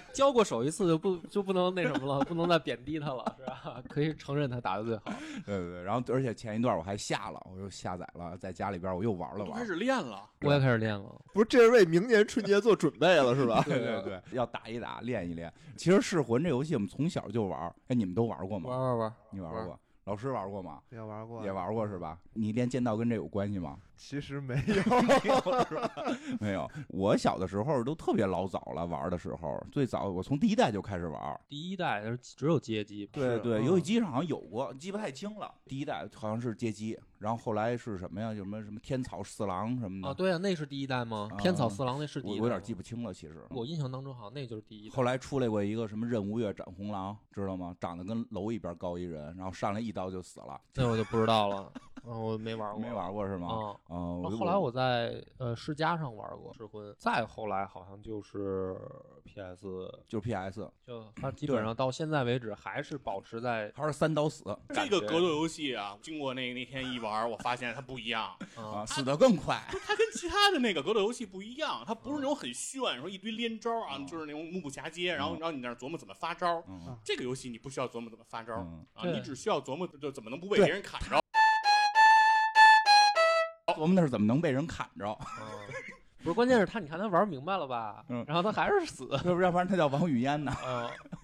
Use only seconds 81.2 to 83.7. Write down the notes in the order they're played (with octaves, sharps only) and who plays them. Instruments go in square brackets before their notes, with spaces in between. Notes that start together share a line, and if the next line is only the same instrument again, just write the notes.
[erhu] A5
G#5
A5
A5
G#5
E5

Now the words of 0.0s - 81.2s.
交过手一次就不就不能那什么了，不能再贬低他了，是吧？可以承认他打的最好。对对对，然后而且前一段我还下了，我又下载了，在家里边我又玩了玩。开始练了，我也开始练了。不是，这是为明年春节做准备了是吧？对对对，要打一打，练一练。其实《噬魂》这游戏我们从小就玩，哎，你们都玩过吗？玩玩玩，你玩过？老师玩过吗？也玩过，也玩过是吧？你练剑道跟这有关系吗？其实没有。没有，我小的时候都特别老早了，玩的时候最早我从第一代就开始玩。第一代是只有街机。对对，嗯游戏机上好像有过，记不太清了。第一代好像是街机，然后后来是什么呀？有什么什么天草四郎什么的。啊，对啊，那是第一代吗啊？天草四郎那是第一代吗。我我有点记不清了，其实。我印象当中好像那就是第一代。后来出来过一个什么任无月斩红狼，知道吗？长得跟楼一边高一人，然后上来一刀就死了。那我就不知道了。嗯，我没玩过。没玩过是吗？啊。后后来我在呃世嘉上玩过《噬魂》，再后来好像就是 PS，就是 PS，就它基本上到现在为止还是保持在还是三刀死这个格斗游戏啊，经过那那天一玩，我发现它不一样。啊，啊，死的更快。它跟其他的那个格斗游戏不一样，它不是那种很炫，说一堆连招啊，就是那种目不暇接，然后然后你在那琢磨怎么发招。嗯这个游戏你不需要琢磨怎么发招嗯啊，你只需要琢磨就怎么能不被别人砍着。